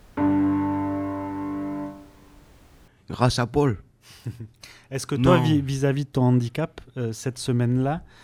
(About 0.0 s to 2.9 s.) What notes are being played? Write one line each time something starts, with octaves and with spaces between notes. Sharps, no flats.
G2 D3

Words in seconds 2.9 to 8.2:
Grâce à Paul. Est-ce que toi, vis-à-vis de ton handicap, euh, cette semaine-là,